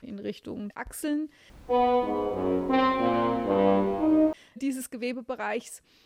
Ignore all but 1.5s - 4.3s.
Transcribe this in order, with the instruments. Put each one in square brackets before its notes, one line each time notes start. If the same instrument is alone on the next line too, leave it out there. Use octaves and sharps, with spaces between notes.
[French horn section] B3
G#2
F#2
C4
A#2
G2
D#4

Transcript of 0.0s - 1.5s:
in Richtung Achseln